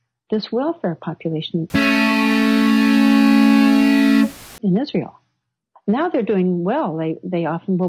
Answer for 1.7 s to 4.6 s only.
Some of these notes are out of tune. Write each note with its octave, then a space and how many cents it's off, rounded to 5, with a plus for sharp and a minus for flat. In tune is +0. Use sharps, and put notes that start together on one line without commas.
A3 +0 C#4 +0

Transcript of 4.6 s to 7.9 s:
in Israel. Now they're doing well. They they often will